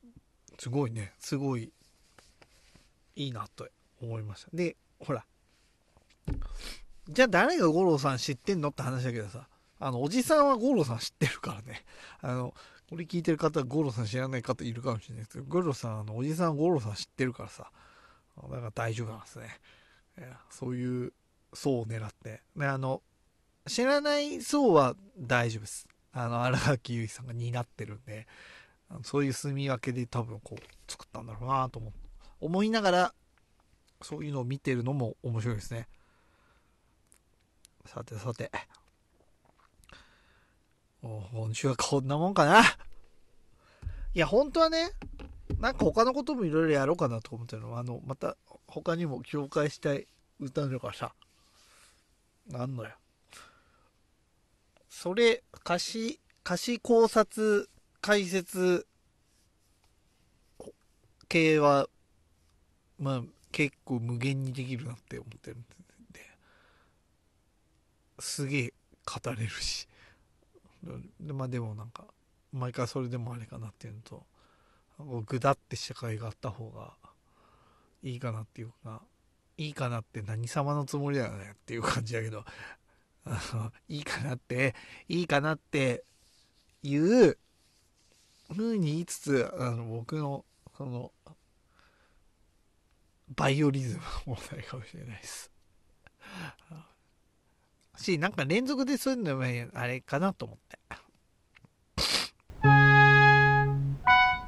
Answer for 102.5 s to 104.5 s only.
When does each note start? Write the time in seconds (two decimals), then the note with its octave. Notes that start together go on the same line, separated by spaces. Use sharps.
102.64 C#3 G#4 G#5
104.07 F#5 B5 C#7